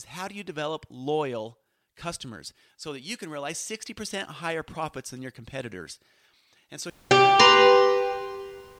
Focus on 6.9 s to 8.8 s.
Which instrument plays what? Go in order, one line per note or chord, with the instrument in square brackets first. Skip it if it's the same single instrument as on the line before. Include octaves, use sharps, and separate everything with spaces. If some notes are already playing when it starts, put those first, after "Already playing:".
[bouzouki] G4
[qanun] B4 A#5 C6